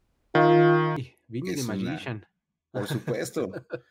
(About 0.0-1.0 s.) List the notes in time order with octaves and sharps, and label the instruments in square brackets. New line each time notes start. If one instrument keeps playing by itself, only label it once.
[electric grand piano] D#3 [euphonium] F4